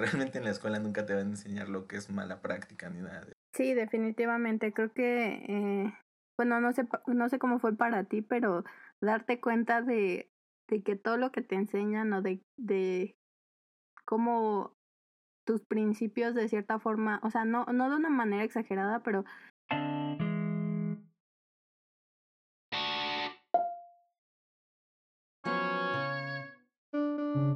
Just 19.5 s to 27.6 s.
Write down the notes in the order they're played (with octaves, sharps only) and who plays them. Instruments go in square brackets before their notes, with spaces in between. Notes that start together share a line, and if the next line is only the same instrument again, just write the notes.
[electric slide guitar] D3 C4 D4 D#5 F5 A5
E3 G#3
[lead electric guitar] D4 F#4
[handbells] F5
[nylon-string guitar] F3 F#3 B3 [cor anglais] C#4 [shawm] C#5
[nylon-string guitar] C#3
[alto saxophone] D4
D4
[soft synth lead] C#3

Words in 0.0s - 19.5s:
Realmente en la escuela nunca te van a enseñar lo que es mala práctica ni nada de Sí, definitivamente. Creo que, eh, bueno, no sé, no sé cómo fue para ti, pero darte cuenta de, de que todo lo que te enseñan o de, de cómo tus principios de cierta forma, o sea, no, no de una manera exagerada, pero